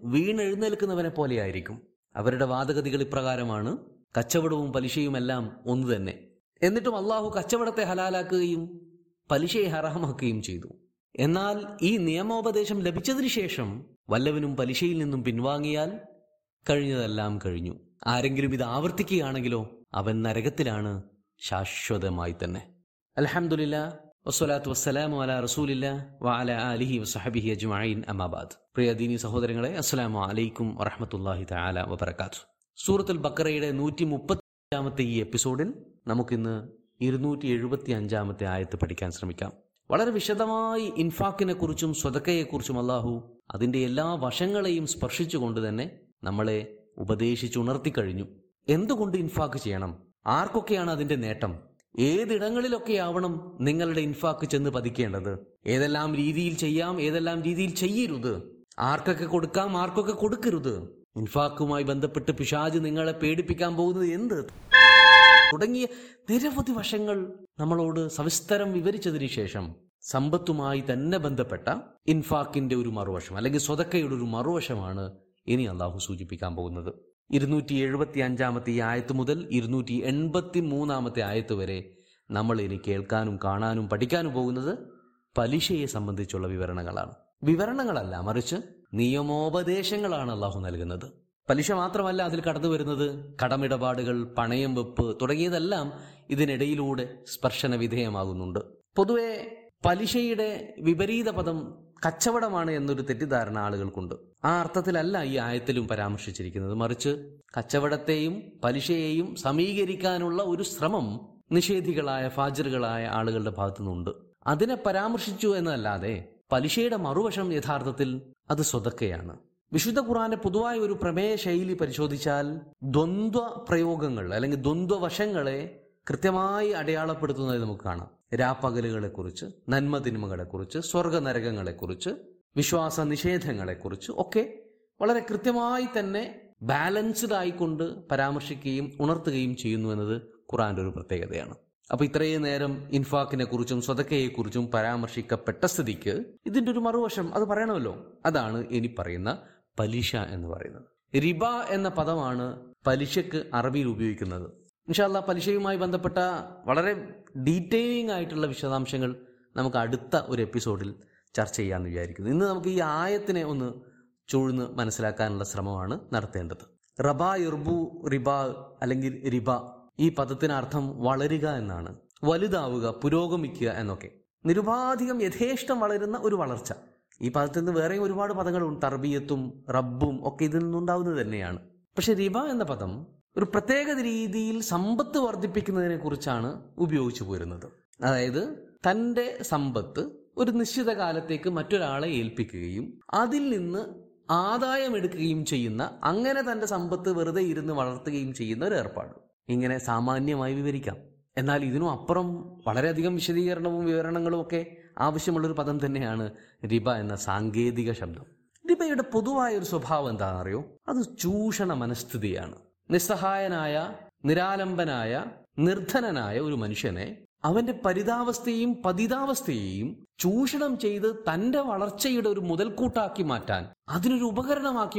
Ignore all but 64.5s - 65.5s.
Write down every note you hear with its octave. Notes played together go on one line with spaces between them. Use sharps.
C5 A5 G#6 C7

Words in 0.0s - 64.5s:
വീണെഴുന്നേൽക്കുന്നവനെ പോലെയായിരിക്കും അവരുടെ വാദഗതികൾ ഇപ്രകാരമാണ് കച്ചവടവും പലിശയുമെല്ലാം ഒന്നു തന്നെ എന്നിട്ടും അള്ളാഹു കച്ചവടത്തെ ഹലാലാക്കുകയും പലിശയെ ഹറാമാക്കുകയും ചെയ്തു എന്നാൽ ഈ നിയമോപദേശം ലഭിച്ചതിനു ശേഷം വല്ലവനും പലിശയിൽ നിന്നും പിൻവാങ്ങിയാൽ കഴിഞ്ഞതെല്ലാം കഴിഞ്ഞു ആരെങ്കിലും ഇത് ആവർത്തിക്കുകയാണെങ്കിലോ അവൻ നരകത്തിലാണ് ശാശ്വതമായി തന്നെ. അലഹമുല്ല വസ്സലാത്തു വസ്സലാമു അല റസൂലില്ല വാല അലിഹി വസഹബിഹി അജ്മഈൻ അമാബാദ് പ്രിയദീനി സഹോദരങ്ങളെ അസ്സലാമു അലൈക്കും വറഹ്മത്തുള്ളാഹി തആല വബർക്കാത്തു സൂറത്തുൽ ബക്കറയുടെ നൂറ്റി മുപ്പത്തിയഞ്ചാമത്തെ ഈ എപ്പിസോഡിൽ നമുക്കിന്ന് ഇരുന്നൂറ്റി എഴുപത്തി അഞ്ചാമത്തെ ആയത്ത് പഠിക്കാൻ ശ്രമിക്കാം. വളരെ വിശദമായി ഇൻഫാക്കിനെ കുറിച്ചും സ്വതക്കയെക്കുറിച്ചും അള്ളാഹു അതിന്റെ എല്ലാ വശങ്ങളെയും സ്പർശിച്ചുകൊണ്ട് തന്നെ നമ്മളെ ഉപദേശിച്ചുണർത്തിക്കഴിഞ്ഞു. എന്തുകൊണ്ട് ഇൻഫാക്ക് ചെയ്യണം? ആർക്കൊക്കെയാണ് അതിന്റെ നേട്ടം? ഏതിടങ്ങളിലൊക്കെയാവണം നിങ്ങളുടെ ഇൻഫാക്ക് ചെന്ന് പതിക്കേണ്ടത്? ഏതെല്ലാം രീതിയിൽ ചെയ്യാം ഏതെല്ലാം രീതിയിൽ ചെയ്യരുത്? ആർക്കൊക്കെ കൊടുക്കാം ആർക്കൊക്കെ കൊടുക്കരുത്? ഇൻഫാക്കുമായി ബന്ധപ്പെട്ട് പിശാജ് നിങ്ങളെ പേടിപ്പിക്കാൻ പോകുന്നത് എന്ത്?